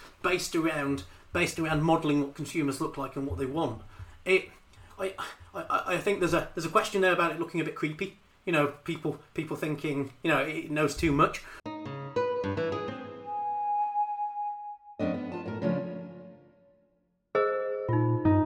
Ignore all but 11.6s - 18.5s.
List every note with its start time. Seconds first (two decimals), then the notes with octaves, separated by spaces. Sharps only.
11.66 D#4
11.85 C#3
12.16 B4
12.44 G2
12.57 E3
12.72 G#4
12.88 C4
13.25 G#5
14.99 F2 B3 C#4 D4 D#5
15.14 B3
15.32 F4 A5
15.45 A2 A#4
15.62 C#3 F3 A3 C#4 D4 F4
17.35 G#4 C5 D#5 E6
17.89 A#2 D#4 F4
18.25 G2 D#4